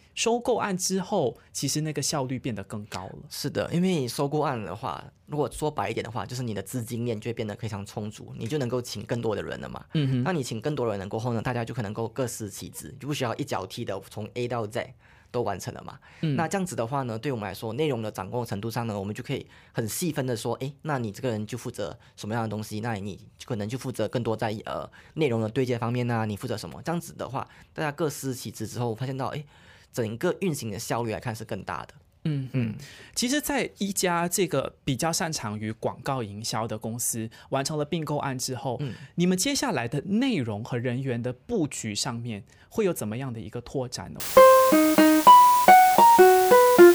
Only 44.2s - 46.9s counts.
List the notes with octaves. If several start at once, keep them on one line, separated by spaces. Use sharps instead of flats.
C5
D#4
D#4
B5
F#5
A#5
F#4
B4
F4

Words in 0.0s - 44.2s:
收购案之后，其实那个效率变得更高了。是的，因为收购案的话，如果说白一点的话，就是你的资金链就会变得非常充足，你就能够请更多的人了嘛。嗯哼。那你请更多的人过后呢，大家就可能够各司其职，就不需要一脚踢的从 A 到 Z。都完成了嘛。那这样子的话呢，对我们来说，内容的掌控程度上呢，我们就可以很细分的说，哎，那你这个人就负责什么样的东西？那你可能就负责更多在呃内容的对接方面呢？你负责什么？这样子的话，大家各司其职之后，发现到，哎，整个运行的效率来看是更大的。嗯嗯，其实，在一家这个比较擅长于广告营销的公司完成了并购案之后，嗯，你们接下来的内容和人员的布局上面会有怎么样的一个拓展呢？